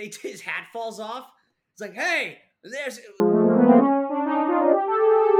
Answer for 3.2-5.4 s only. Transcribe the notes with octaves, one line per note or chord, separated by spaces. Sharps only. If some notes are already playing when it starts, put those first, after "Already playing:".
Already playing: F3 G#3
A3
A#3
B3
C4
C#4
C#4
D4
D#4
F4
G4
A4
G#4
A4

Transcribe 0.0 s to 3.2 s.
they his hat falls off. It's like, hey, there's